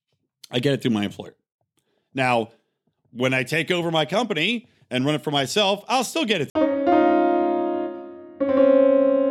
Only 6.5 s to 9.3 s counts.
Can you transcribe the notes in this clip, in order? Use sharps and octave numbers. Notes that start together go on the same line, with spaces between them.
D#4
C#4
F4
D#4
C#4
C4
C#4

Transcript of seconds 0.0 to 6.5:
I get it through my employer. Now, when I take over my company and run it for myself, I'll still get it